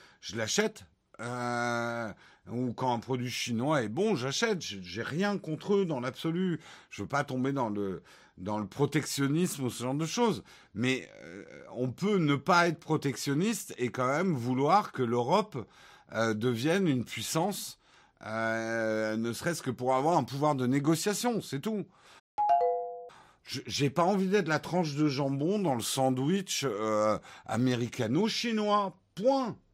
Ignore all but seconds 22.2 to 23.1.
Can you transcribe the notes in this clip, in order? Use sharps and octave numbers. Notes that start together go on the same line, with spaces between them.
G#5
F5
B4